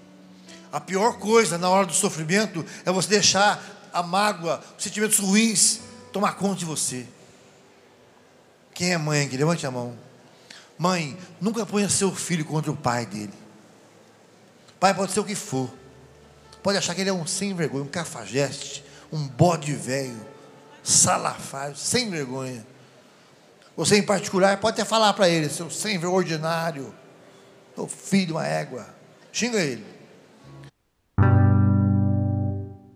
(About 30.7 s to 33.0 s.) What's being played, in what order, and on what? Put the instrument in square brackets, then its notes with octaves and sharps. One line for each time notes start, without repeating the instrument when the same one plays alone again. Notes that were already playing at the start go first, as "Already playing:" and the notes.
[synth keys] G2 B2 G3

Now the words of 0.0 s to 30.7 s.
A pior coisa na hora do sofrimento é você deixar a mágoa, os sentimentos ruins tomar conta de você. Quem é mãe aqui? Levante a mão. Mãe, nunca ponha seu filho contra o pai dele. Pai pode ser o que for. Pode achar que ele é um sem vergonha, um cafajeste, um bode velho, salafrário, sem vergonha. Você em particular pode até falar para ele, seu sem ordinário, seu filho de uma égua. Xinga ele.